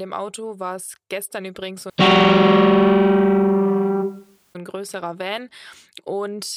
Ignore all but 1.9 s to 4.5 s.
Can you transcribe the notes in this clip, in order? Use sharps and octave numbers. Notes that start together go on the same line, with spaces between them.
G3 F#4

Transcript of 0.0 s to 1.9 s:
dem Auto war es gestern übrigens so